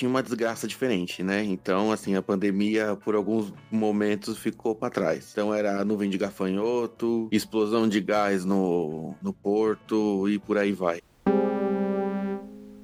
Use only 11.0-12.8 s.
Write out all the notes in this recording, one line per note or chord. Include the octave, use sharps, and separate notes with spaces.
G3 G#3 C4 G#4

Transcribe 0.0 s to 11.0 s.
tinha uma desgraça diferente, né? Então, assim, a pandemia por alguns momentos ficou para trás. Então era nuvem de gafanhoto, explosão de gás no, no porto e por aí vai.